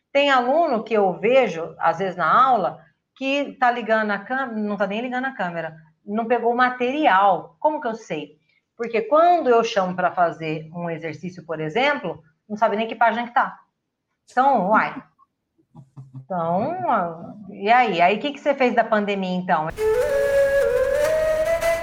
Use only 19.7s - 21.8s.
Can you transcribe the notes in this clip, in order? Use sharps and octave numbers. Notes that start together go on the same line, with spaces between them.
A4
B4
D5
C#5
A#4
B4
C5
C#5
D5
D#5
E5
E5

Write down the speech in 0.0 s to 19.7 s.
Tem aluno que eu vejo, às vezes na aula, que tá ligando a câmera, não tá nem ligando a câmera, não pegou o material. Como que eu sei? Porque quando eu chamo para fazer um exercício, por exemplo, não sabe nem que página que tá. Então, uai. Então, e aí? Aí o que, que você fez da pandemia, então?